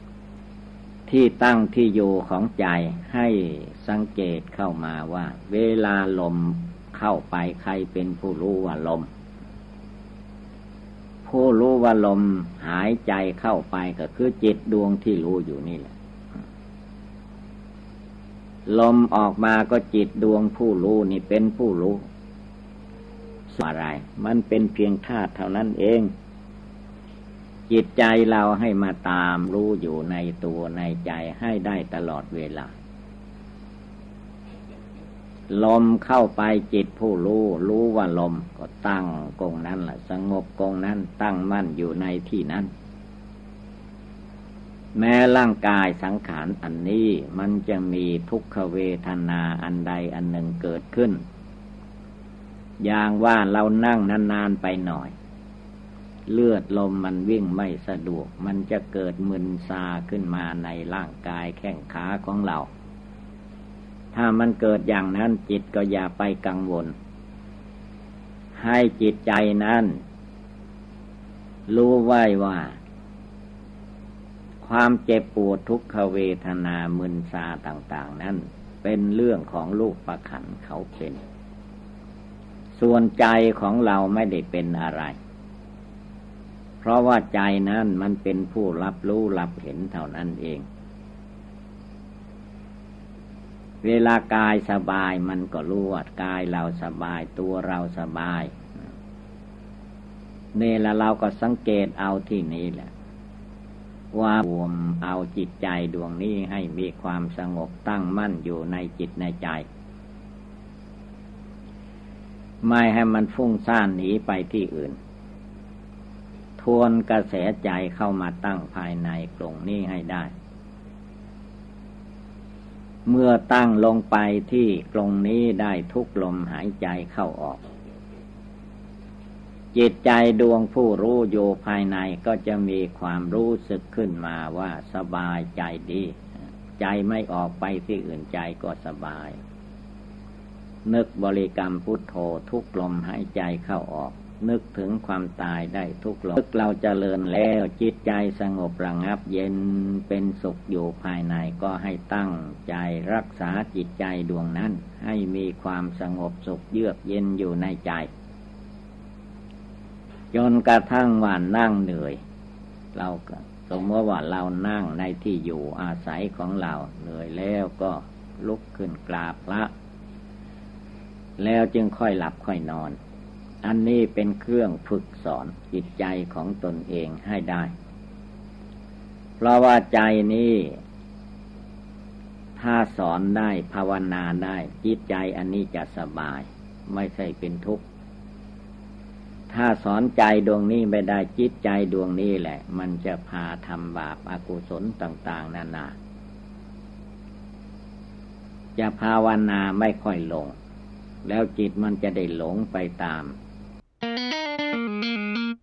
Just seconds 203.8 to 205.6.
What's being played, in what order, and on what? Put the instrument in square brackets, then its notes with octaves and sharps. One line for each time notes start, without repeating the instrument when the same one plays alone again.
[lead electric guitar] A#3
B3
D#4
D4
D4
A#3
G#3
A#3
G#3
A#3